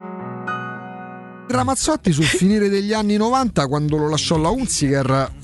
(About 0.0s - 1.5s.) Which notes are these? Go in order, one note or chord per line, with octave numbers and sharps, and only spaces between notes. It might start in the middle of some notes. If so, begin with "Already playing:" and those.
Already playing: F#3 G#3
B2
B2 D#6 F#6
F#3